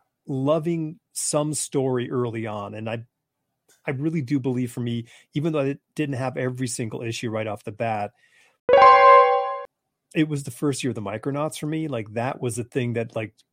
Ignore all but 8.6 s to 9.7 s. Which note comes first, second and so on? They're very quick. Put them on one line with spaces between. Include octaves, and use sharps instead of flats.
B4 C#5 G5 C6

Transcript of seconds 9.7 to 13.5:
it was the first year of the Micronauts for me. Like that was the thing that like